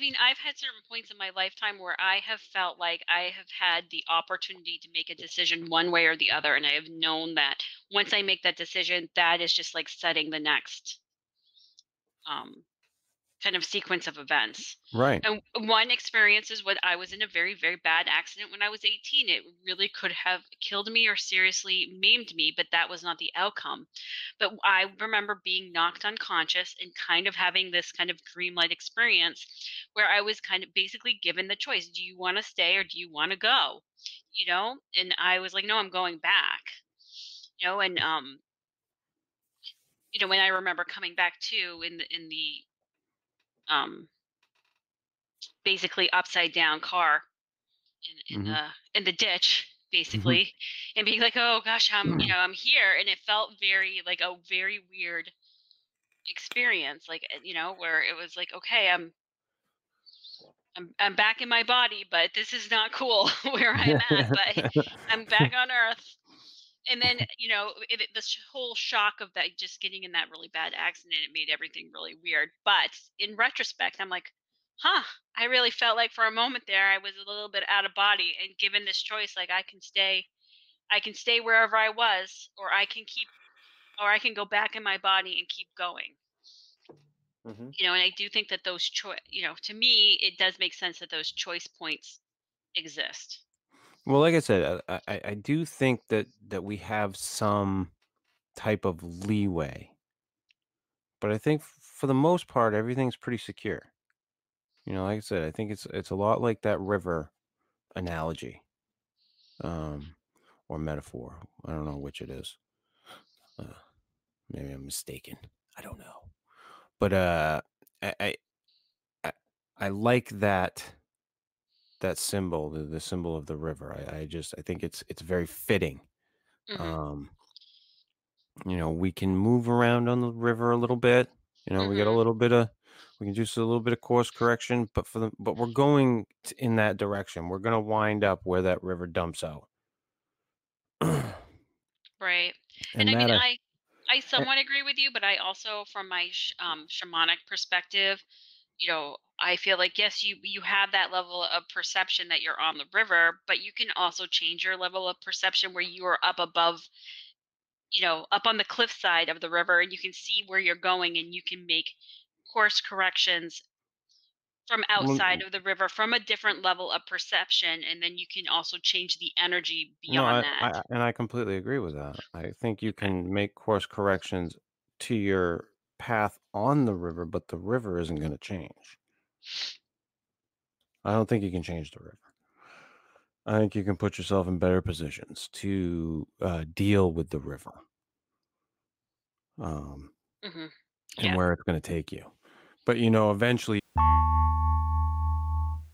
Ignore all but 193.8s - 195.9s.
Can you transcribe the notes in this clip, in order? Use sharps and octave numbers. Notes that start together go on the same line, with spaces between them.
D#2 A5 C#6